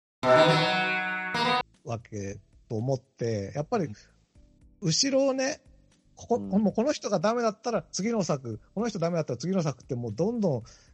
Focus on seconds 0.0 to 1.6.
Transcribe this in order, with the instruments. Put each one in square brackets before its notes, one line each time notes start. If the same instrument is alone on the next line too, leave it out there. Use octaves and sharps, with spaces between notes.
[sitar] B2
D#3
F#3
A#3
B3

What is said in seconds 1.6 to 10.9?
わけと思って、やっぱり、後ろをね、ここ、うん。もうこの人がダメだったら次の策、この人ダメだったら次の策ってもうどんどん